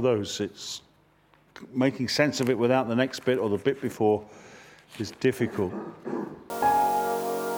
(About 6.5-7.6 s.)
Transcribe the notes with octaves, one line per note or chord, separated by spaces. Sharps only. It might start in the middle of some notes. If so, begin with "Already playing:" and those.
Already playing: F#2 C#3 A#3 D#4 A#4
G#5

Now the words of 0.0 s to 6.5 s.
of those. It's making sense of it without the next bit or the bit before is difficult.